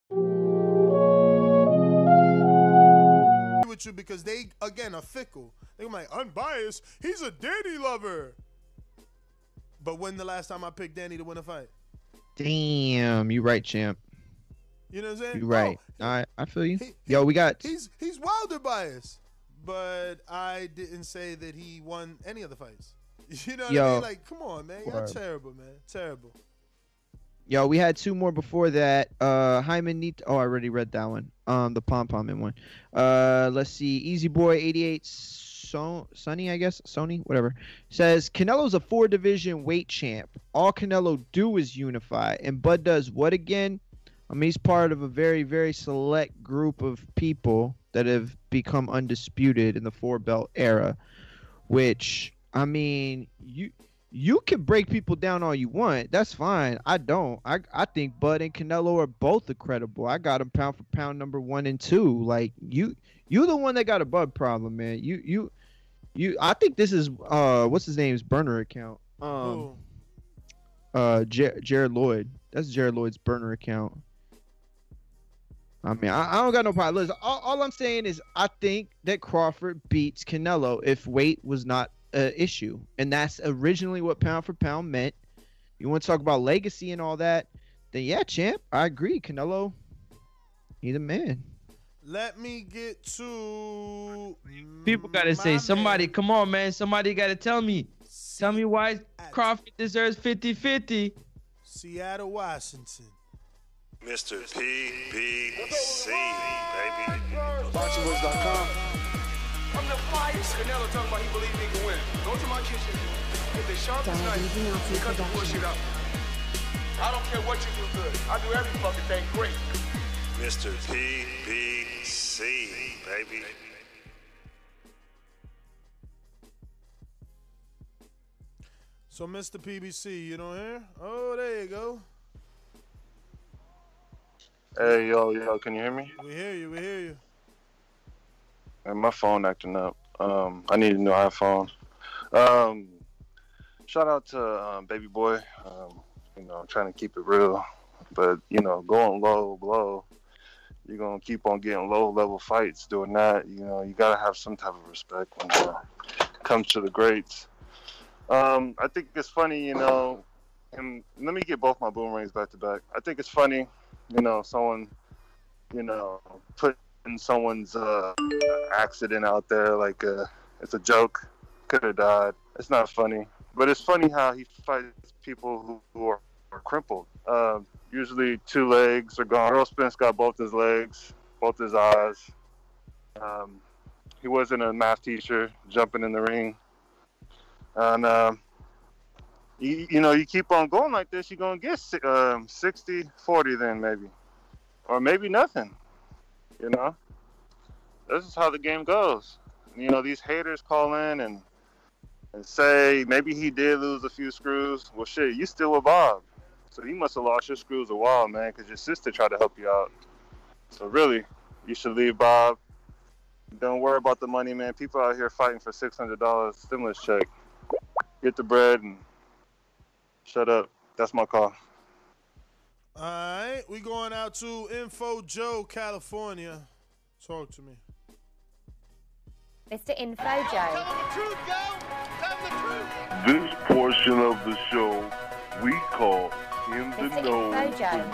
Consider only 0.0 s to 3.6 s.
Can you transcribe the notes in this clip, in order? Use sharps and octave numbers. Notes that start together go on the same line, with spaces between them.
A#2 F3 G#3 G4
C#5
C3 F3 G#3 D#5
F5
F#5
A#2 F#3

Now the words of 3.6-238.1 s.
with you because they, again, are fickle. They're like, unbiased? He's a Danny lover. But when the last time I picked Danny to win a fight? Damn, you right, champ. You know what I'm saying? You right. Oh, I I feel you. Yo, we got he's he's Wilder biased, but I didn't say that he won any of the fights. You know what I Yo. mean? Like, come on, man, you're terrible, man, terrible. Yo, we had two more before that. Uh Hyman need oh I already read that one. Um the pom pom in one. Uh let's see. Easy Boy 88 so Sonny, I guess. Sony, whatever. Says Canelo's a four division weight champ. All Canelo do is unify. And Bud does what again? I mean he's part of a very, very select group of people that have become undisputed in the four belt era. Which I mean, you you can break people down all you want. That's fine. I don't. I I think Bud and Canelo are both incredible. I got them pound for pound number one and two. Like you, you the one that got a Bud problem, man. You you you. I think this is uh what's his name's burner account. Um, uh Jer- Jared Lloyd. That's Jared Lloyd's burner account. I mean, I, I don't got no problem. Listen, all, all I'm saying is I think that Crawford beats Canelo if weight was not an issue, and that's originally what pound for pound meant. You want to talk about legacy and all that? Then yeah, champ, I agree. Canelo, he's a man. Let me get to People gotta say, somebody, come on, man. Somebody gotta tell me. Tell me why Crawford deserves 50 50. Seattle, Washington. Mr. PBC, baby. BoxingWords.com. I'm the flyest. Canelo talking about he believe he can win. Go to my kitchen. Get the sharpest knife and cut the bullshit out. I don't care what you do good. I do every fucking thing great. Mr. PBC, baby. So, Mr. PBC, you don't hear? Oh, there you go. Hey, yo, yo, can you hear me? We hear you. We hear you. And my phone acting up. Um, I need a new iPhone. Um, shout out to um, Baby Boy. Um, you know, I'm trying to keep it real, but you know, going low blow. You're gonna keep on getting low level fights doing that. You know, you gotta have some type of respect when it comes to the greats. Um, I think it's funny, you know, and let me get both my boomerangs back to back. I think it's funny, you know, someone, you know, putting someone's uh, accident out there like uh, it's a joke. Could have died. It's not funny, but it's funny how he fights people who, who are, are crippled. Um, usually two legs are gone. Earl Spence got both his legs, both his eyes. Um, he wasn't a math teacher jumping in the ring. And, um, you, you know, you keep on going like this, you're going to get um, 60 40 then, maybe. Or maybe nothing. You know? This is how the game goes. You know, these haters call in and, and say maybe he did lose a few screws. Well, shit, you still with Bob. So you must have lost your screws a while, man, because your sister tried to help you out. So really, you should leave Bob. Don't worry about the money, man. People out here fighting for six hundred dollars stimulus check. Get the bread and shut up. That's my call. All right, we going out to Info Joe, California. Talk to me. Mr. Info Joe. This portion of the show we call In the Mr. Know, Info Joe.